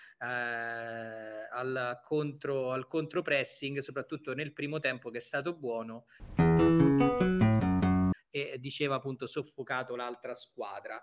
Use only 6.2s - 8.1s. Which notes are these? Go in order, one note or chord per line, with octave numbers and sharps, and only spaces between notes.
E2
E3
C#3
B3
F#3
A2
F#2
F#2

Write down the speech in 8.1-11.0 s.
e diceva appunto soffocato l'altra squadra.